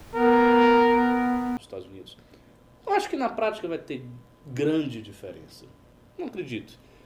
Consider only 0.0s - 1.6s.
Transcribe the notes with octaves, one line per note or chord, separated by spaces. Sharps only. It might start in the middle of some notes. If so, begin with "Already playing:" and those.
B3 A#4
B3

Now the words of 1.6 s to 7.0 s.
os Estados Unidos, eu acho que na prática vai ter grande diferença. Não acredito.